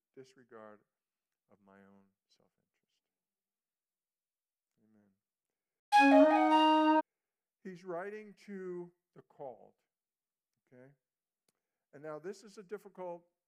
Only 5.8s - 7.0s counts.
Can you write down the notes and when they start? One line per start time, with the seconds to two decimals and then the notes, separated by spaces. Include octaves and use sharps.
5.92 G#5
5.99 C#4
6.12 D#5
6.24 D#4
6.31 G#5
6.36 F#5
6.50 A#5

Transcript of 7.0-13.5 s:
He's writing to the called. Okay? And now this is a difficult